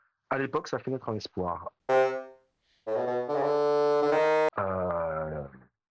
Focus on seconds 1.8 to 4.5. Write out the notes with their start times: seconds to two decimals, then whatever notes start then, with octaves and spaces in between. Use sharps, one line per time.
1.88 C3
2.87 A2
2.96 B2
3.07 B2
3.28 D3
3.35 C#3
3.43 D3
4.02 D3
4.12 D#3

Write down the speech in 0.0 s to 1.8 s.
À l'époque, ça fait naître un espoir.